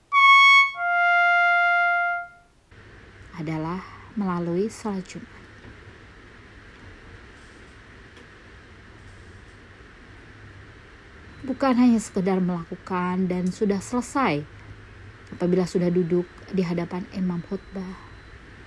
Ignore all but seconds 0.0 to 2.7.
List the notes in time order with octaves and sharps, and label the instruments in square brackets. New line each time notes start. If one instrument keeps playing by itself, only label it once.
[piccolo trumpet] C#6
F5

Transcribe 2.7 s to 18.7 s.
adalah melalui sholat Jumat. Bukan hanya sekedar melakukan dan sudah selesai apabila sudah duduk di hadapan imam khutbah